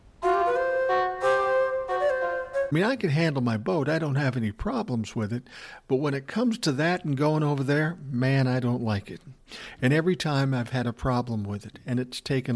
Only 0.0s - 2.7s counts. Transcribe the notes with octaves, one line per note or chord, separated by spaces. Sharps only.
F4 F#4
G4
B4
C5
F#4
G4 C5
F#4 C5
D5
C5
F4
C#5